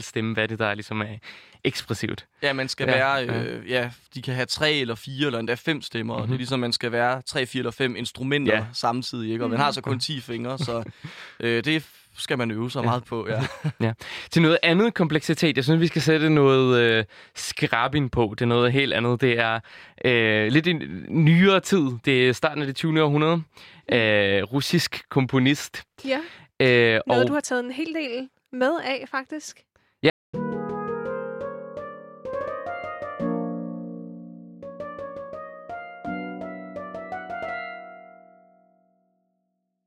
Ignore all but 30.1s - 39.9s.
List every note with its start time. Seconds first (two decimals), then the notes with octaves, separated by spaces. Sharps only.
30.34 D#3 G3 A#3 B4
30.52 G#4
30.69 G#4
30.88 A#4
31.05 C5
31.41 C#5
31.77 D5
32.25 C5
32.33 C#5
32.41 D5
32.47 D#5
32.66 F5
32.84 D#5
33.02 D5
33.20 F3 A#3 D4 C#5
34.63 C#5
34.80 D5
34.99 C#5
35.16 C#5
35.33 D#5
35.69 F5
36.05 F#3 B3 D4 F5
36.41 E5
36.76 D5
36.95 E5
37.12 F#5
37.30 F5
37.42 E5
37.48 F5